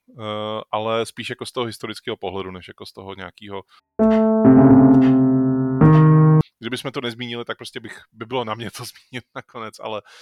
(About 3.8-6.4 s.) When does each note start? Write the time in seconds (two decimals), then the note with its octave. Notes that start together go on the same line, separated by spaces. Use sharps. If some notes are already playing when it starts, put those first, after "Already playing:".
3.99 A3
4.45 C3
4.57 C#3
4.70 C3
5.81 D#3